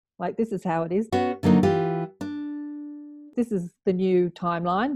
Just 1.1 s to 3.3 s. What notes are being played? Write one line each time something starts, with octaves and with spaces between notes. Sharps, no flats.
B3 C#4 F#4
D3 F#3 A#3 D#4
E3 F4 G4
D4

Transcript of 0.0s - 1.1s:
Like this is how it is.